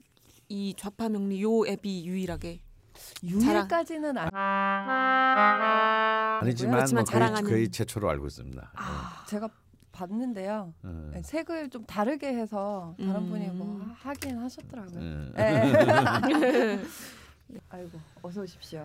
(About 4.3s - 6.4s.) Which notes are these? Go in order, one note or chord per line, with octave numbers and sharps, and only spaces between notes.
G3
C4
G#3
A3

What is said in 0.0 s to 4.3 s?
이 좌파 명리 요 앱이 유일하게 유일까지는 아니고요.